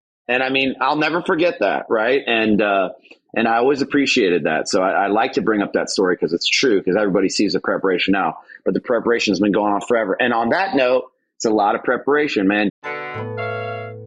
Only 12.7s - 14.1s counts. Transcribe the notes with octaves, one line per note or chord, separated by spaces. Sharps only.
B2 D3 A5 C#7
A2 B3
C#5 E5 F5